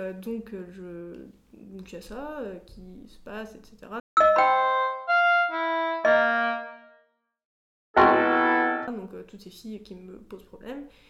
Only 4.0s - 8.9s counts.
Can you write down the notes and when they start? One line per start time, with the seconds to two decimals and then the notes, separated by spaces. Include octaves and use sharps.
4.17 D#5 E6
4.36 C5 G5 B5
5.08 F5
5.51 E4
6.05 A#3 D#5
7.97 G#1 B3 E4 F#4 A4 C6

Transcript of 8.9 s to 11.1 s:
Donc, toutes ces filles qui me posent problème.